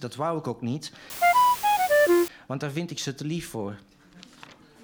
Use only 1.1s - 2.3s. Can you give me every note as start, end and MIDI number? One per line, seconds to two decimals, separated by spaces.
1.22 1.34 77
1.34 1.52 83
1.63 1.76 80
1.78 1.85 78
1.89 2.07 74
2.08 2.22 65